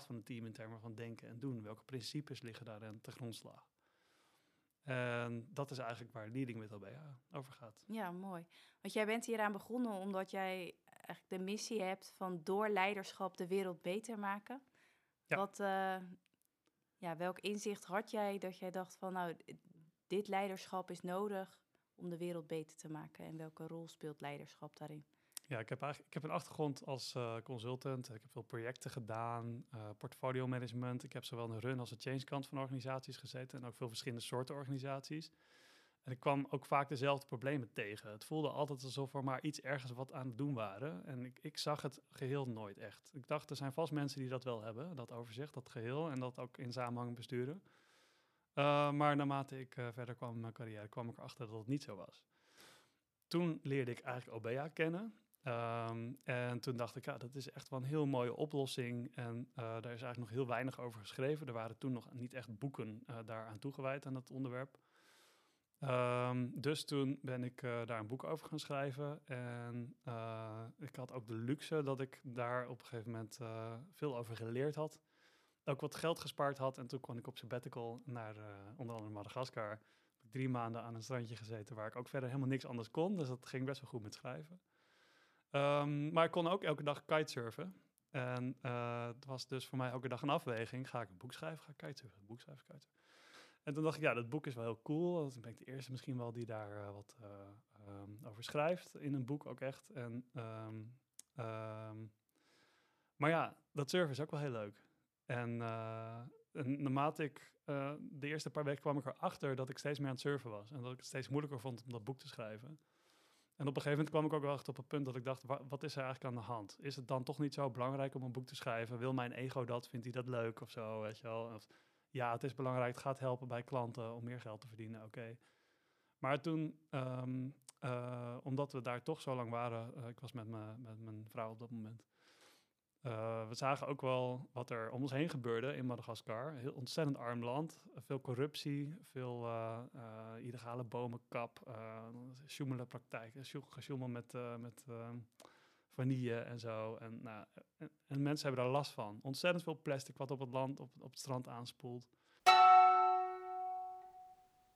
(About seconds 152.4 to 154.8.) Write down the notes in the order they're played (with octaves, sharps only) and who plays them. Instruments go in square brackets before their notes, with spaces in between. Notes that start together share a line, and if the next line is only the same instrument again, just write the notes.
[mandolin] F#4 F#5 A5 E6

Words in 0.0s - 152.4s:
van het team in termen van denken en doen. Welke principes liggen daarin te grondslag? En dat is eigenlijk waar Leading with OBA over gaat. Ja, mooi. Want jij bent hieraan begonnen omdat jij eigenlijk de missie hebt van door leiderschap de wereld beter maken. Ja. Wat, uh, ja, welk inzicht had jij dat jij dacht van nou, dit leiderschap is nodig om de wereld beter te maken? En welke rol speelt leiderschap daarin? Ja, ik heb, eigenlijk, ik heb een achtergrond als uh, consultant. Ik heb veel projecten gedaan, uh, portfolio management. Ik heb zowel de run als de change kant van organisaties gezeten en ook veel verschillende soorten organisaties. En ik kwam ook vaak dezelfde problemen tegen. Het voelde altijd alsof er maar iets ergens wat aan het doen waren. En ik, ik zag het geheel nooit echt. Ik dacht, er zijn vast mensen die dat wel hebben, dat overzicht, dat geheel. En dat ook in samenhang besturen. Uh, maar naarmate ik verder kwam in mijn carrière, kwam ik erachter dat het niet zo was. Toen leerde ik eigenlijk OBEA kennen. Um, en toen dacht ik, ja, dat is echt wel een heel mooie oplossing. En uh, daar is eigenlijk nog heel weinig over geschreven. Er waren toen nog niet echt boeken daaraan toegewijd aan dat onderwerp. Ehm, dus toen ben ik daar een boek over gaan schrijven. En ik had ook de luxe dat ik daar op een gegeven moment veel over geleerd had. Ook wat geld gespaard had. En toen kwam ik op sabbatical naar onder andere Madagaskar drie maanden aan een strandje gezeten waar ik ook verder helemaal niks anders kon. Dus dat ging best wel goed met schrijven. Ehm, maar ik kon ook elke dag kitesurfen. En het was dus voor mij elke dag een afweging. Ga ik een boek schrijven? Ga ik kitesurfen? Boek schrijven? Kitesurfen? En toen dacht ik, ja, dat boek is wel heel cool. Dan ben ik de eerste misschien wel die daar uh, wat uh, over schrijft. In een boek ook echt. En, um, maar ja, dat surfen is ook wel heel leuk. En, en naarmate ik de eerste paar weken kwam ik erachter dat ik steeds meer aan het surfen was. En dat ik het steeds moeilijker vond om dat boek te schrijven. En op een gegeven moment kwam ik ook wel echt op het punt dat ik dacht, wat is er eigenlijk aan de hand? Is het dan toch niet zo belangrijk om een boek te schrijven? Wil mijn ego dat? Vindt hij dat leuk of zo? Weet je wel? Of, ja, het is belangrijk, het gaat helpen bij klanten om meer geld te verdienen, oké. Maar toen, um, uh, omdat we daar toch zo lang waren, uh, ik was met, me, met mijn vrouw op dat moment, uh, we zagen ook wel wat er om ons heen gebeurde in Madagaskar. Heel ontzettend arm land. Veel corruptie, veel illegale bomenkap, uh, praktijken, gesjoemel met, met vanille en zo. En, nou, en, en, mensen hebben daar last van. Ontzettend veel plastic wat op het land, op, op het strand aanspoelt.